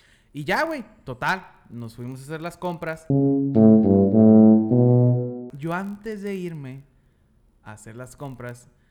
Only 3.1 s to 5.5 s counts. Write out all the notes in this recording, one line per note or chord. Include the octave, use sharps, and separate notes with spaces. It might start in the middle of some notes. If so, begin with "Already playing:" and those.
Already playing: C#3
A2
G2
A2
B2